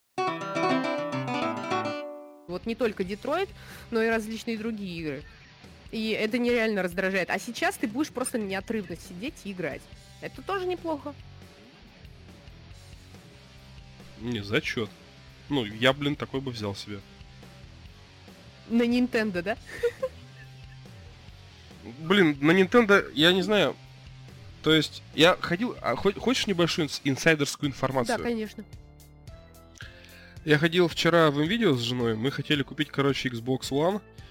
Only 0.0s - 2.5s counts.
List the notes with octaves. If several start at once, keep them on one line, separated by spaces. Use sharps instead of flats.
F#4
E3 E4
G3
E3 E4
F#4
C4 E4
D4 E4
E3
C3 D4
B3
D4
A2 E4
G3
E4
A2 D4 F#4
D4